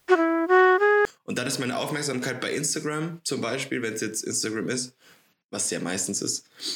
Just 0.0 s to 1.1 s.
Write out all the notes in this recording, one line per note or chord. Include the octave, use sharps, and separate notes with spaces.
F#4
E4
F#4
G#4